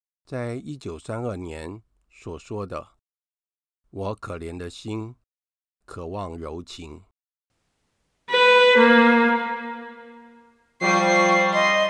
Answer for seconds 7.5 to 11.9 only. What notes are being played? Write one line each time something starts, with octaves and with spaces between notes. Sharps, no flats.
B4
A#3
F3 G3 C#6 C7
D#5 C6